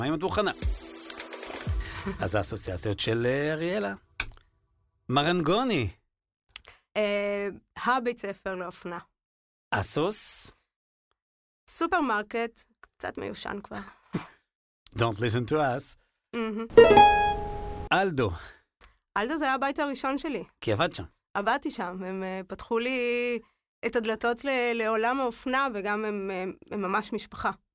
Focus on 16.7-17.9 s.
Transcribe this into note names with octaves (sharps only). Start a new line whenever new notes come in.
A#4
E5
G#4
G#5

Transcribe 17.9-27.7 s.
אלדו, אלדו זה היה הבית הראשון שלי. כי עבד שם. עבדתי שם, הם אה, פתחו לי את הדלתות ל- לעולם האופנה, וגם הם, הם, הם ממש משפחה.